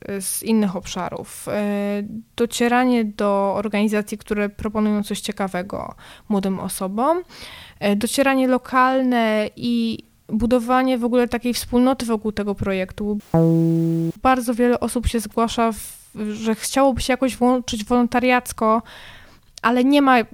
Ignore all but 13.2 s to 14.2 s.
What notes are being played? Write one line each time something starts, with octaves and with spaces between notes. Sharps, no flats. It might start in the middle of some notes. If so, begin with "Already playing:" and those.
E3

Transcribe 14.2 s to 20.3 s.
Bardzo wiele osób się zgłasza, w, że chciałoby się jakoś włączyć wolontariacko ale nie ma,